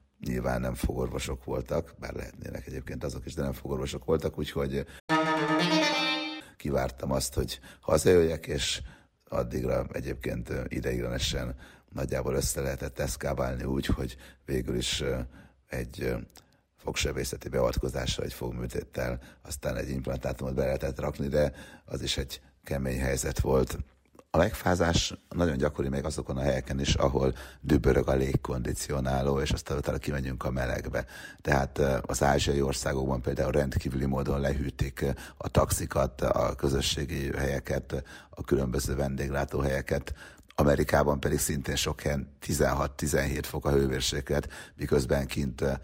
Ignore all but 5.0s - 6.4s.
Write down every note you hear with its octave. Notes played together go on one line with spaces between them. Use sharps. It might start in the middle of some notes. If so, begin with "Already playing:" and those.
D#3
D#3
D3
D#3
F3
D#4
D4
C4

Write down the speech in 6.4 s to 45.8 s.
kivártam azt, hogy hazajöjjek, és addigra egyébként ideiglenesen nagyjából össze lehetett eszkábálni úgy, hogy végül is egy fogsebészeti beavatkozással, egy fogműtéttel, aztán egy implantátumot be lehetett rakni, de az is egy kemény helyzet volt. A megfázás nagyon gyakori még azokon a helyeken is, ahol dübörög a légkondicionáló, és aztán utána kimegyünk a melegbe. Tehát az ázsiai országokban például rendkívüli módon lehűtik a taxikat, a közösségi helyeket, a különböző vendéglátóhelyeket, Amerikában pedig szintén sok helyen 16-17 fok a hőmérséklet, miközben kint